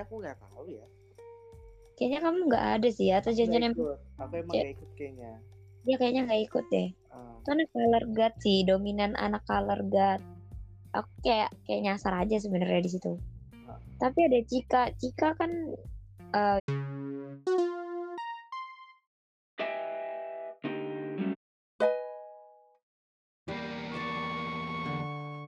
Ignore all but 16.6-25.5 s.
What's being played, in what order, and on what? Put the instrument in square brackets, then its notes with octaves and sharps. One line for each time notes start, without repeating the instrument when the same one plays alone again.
[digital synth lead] C#3
F#4
F4
A#5
C6
[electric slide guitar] G4 B4 D#5 E5 G5 G#5
D3 D#4 G4
F#3 G3 A3 C#4
[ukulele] B4 D#5 G#5
[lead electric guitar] E2 A#3 [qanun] G3 G4
[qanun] D5 A5 D6 [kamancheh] C#6
[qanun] D3